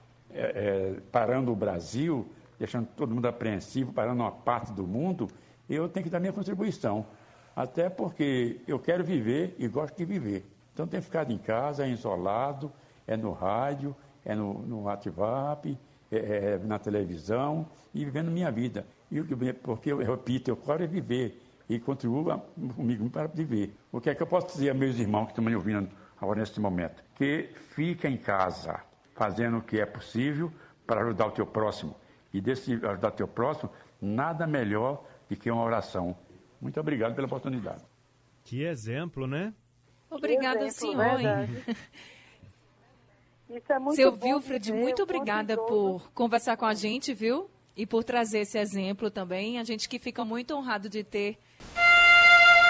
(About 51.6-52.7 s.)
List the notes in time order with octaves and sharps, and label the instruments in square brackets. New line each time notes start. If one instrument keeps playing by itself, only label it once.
[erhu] F5